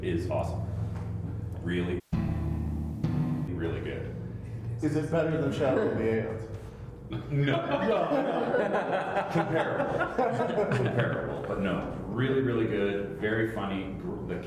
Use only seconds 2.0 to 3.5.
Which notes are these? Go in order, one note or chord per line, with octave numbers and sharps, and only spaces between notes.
D#2 A2 D3 E3
D3 D#3 F3 B3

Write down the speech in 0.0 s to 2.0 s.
is awesome. Really,